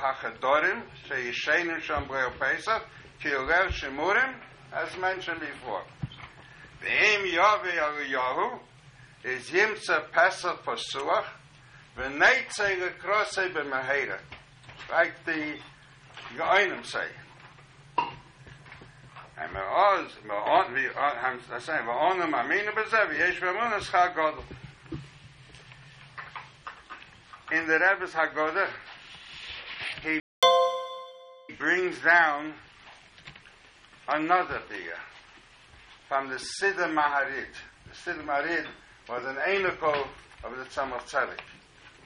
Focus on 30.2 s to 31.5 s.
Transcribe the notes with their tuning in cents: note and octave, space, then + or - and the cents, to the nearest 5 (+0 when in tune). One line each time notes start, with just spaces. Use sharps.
C5 -15 F5 -15 C6 +0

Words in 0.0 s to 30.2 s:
hachadorim sheyishenu sham breo Pesach ki urel shemurim, as mentioned before. V'im yovi Yahu is yimtza Pesach pasuach v'neitzei lekrosei b'mehera. Like the Yoinim say. And מאז, I'm saying, ואונו מאמינו בזה, ויש באמונה שכר גודל. In the Rebbe's Haggadah, he